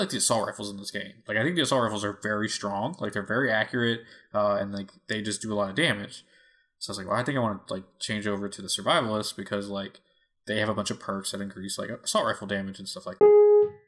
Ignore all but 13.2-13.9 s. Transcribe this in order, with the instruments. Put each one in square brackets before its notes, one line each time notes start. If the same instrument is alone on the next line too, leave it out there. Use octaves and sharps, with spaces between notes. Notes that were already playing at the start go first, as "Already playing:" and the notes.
[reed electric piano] G#4